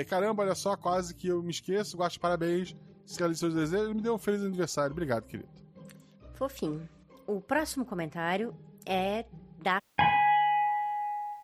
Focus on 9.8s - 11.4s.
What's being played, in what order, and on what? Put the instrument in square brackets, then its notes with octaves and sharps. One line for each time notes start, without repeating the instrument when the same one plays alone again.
[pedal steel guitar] G#5 B5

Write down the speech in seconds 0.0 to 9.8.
caramba, olha só, quase que eu me esqueço, gosto parabéns. Realize seus desejos, ele me deu um feliz aniversário. Obrigado, querido. Fofinho. O próximo comentário é da